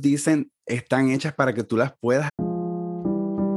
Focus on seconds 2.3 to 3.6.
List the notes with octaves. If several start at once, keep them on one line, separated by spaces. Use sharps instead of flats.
F3 G#3
E3 G3
E3 G3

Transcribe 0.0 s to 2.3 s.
dicen están hechas para que tú las puedas